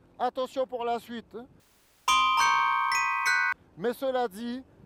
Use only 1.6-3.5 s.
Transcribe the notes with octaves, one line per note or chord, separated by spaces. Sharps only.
B5 C6 D#6 D7 G7
A#5 B5 C#6 G6 C#7
B6 D#7
F#6 G6 B6 C#7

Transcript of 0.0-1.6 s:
attention pour la suite.